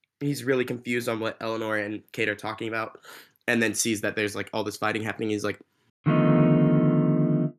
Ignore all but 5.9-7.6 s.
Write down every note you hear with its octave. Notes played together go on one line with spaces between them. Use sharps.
D3 D#3 F3 A3 B3 D#4